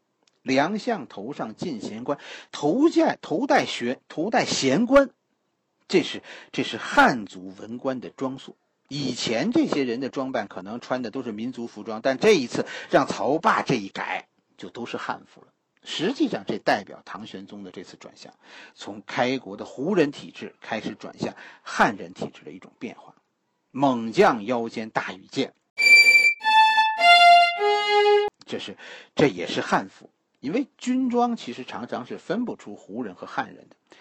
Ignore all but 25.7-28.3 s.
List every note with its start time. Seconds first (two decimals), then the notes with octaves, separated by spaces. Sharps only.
25.81 D7
26.45 A5
27.00 F5
27.60 G#4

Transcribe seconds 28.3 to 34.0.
这是这也是汉服，因为军装其实常常是分不出胡人和汉人的，